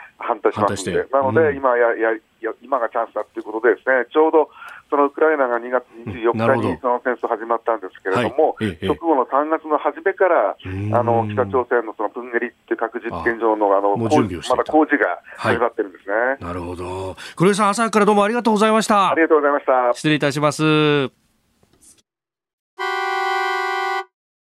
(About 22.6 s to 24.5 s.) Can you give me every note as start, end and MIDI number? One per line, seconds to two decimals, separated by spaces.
22.79 23.99 66
22.79 23.99 67
22.79 23.99 79
22.79 23.99 83
22.79 23.99 84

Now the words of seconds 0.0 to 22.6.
反対しますんで、なので、今ややや、今がチャンスだということでですね、ちょうど そのウクライナが2月24日にその戦争始まったんですけれども、はい、直後の3月の初めから、あの北朝鮮のそのプンゲリっていう核実験場のあのまだ 工事が始まってるんですね、はい、なるほど。黒井さん、朝からどうもありがとうございました。ありがとうございました。失礼いたします。